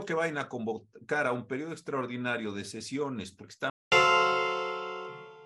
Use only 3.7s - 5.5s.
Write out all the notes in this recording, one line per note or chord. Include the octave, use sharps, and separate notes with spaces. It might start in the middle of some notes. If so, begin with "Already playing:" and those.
F#3 A4 C5 F5